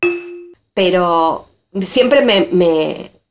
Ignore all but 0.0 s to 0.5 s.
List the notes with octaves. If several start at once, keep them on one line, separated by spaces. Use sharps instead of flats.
F4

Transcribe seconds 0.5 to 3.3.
Pero siempre me, me,